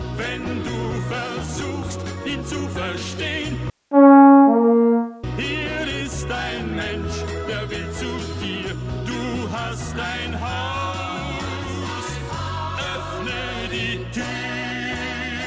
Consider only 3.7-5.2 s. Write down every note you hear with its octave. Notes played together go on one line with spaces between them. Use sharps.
C#4
A#3